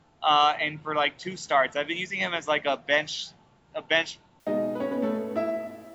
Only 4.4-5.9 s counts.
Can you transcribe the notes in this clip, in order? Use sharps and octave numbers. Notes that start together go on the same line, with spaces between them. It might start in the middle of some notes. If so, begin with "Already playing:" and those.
B2 G#3 D#4 D#5
B4
C#4 C#5
B3 B4
A3 A4
E4 E5